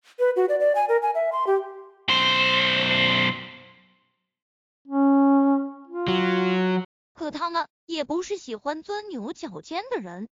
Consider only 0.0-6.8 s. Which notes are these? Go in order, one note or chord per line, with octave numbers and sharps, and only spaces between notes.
B4
F#4
D5
D5
G#5
A#4
G#5
E5
C6
G4
B1 C5
C#4
F4
F#3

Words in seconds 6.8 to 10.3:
可他们也不是喜欢钻牛角尖的人。